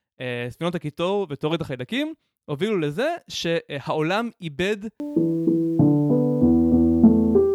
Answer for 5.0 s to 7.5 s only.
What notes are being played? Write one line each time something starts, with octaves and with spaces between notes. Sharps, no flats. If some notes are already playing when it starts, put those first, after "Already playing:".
Already playing: D4
E3
E3
D3
B3
E2
E2
A3
G4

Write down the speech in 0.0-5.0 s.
אה, ספינות הקיטור ותיאוריית החיידקים, הובילו לזה שהעולם איבד